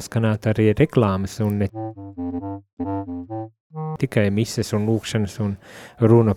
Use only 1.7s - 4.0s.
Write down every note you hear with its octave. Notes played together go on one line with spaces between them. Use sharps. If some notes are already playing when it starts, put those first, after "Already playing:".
A2
G2
F2
F2
G2
F2
G2
F2
A2
D#3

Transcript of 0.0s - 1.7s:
skanāt arī reklāmas un ne